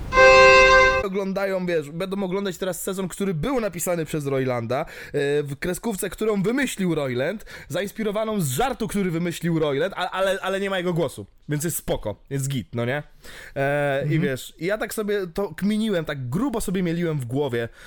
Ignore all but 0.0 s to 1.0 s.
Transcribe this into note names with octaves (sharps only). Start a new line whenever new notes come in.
G4 C5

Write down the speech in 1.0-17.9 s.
oglądają, wiesz, będą oglądać teraz sezon, który był napisany przez Roylanda, e, w kreskówce, którą wymyślił Royland, zainspirowaną z żartu, który wymyślił Royland, ale, ale nie ma jego głosu, więc jest spoko, jest git, no nie? E, I wiesz, ja tak sobie to kminiłem, tak grubo sobie mieliłem w głowie,